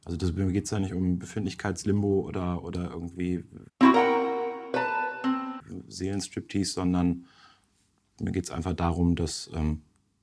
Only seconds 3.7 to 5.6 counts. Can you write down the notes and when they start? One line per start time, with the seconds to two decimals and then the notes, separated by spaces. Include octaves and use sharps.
3.81 C4 E4 F#4
3.94 A#4 F#5 G5
4.74 B4 A5
5.24 C4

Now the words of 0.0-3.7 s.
Also das, mir geht es ja nicht um Befindlichkeitslimbo oder, oder irgendwie